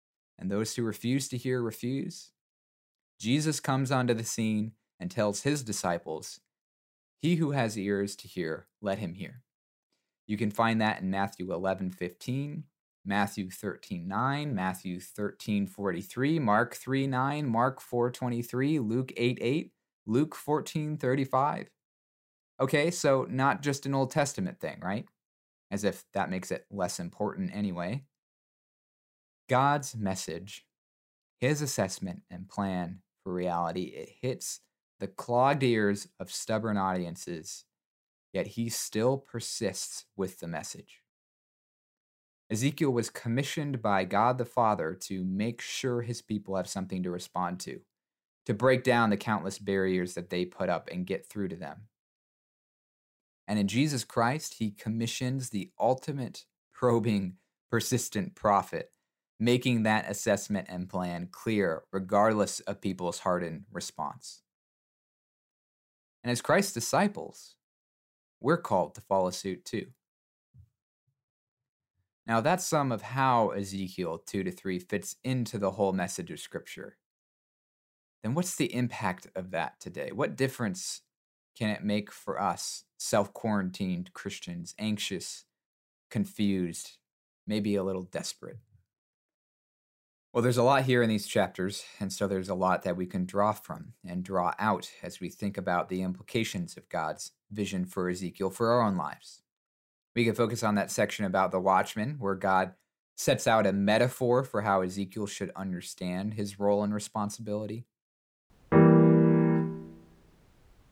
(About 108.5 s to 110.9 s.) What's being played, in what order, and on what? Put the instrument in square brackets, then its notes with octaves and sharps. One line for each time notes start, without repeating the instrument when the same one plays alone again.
[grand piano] E3 G3 A#3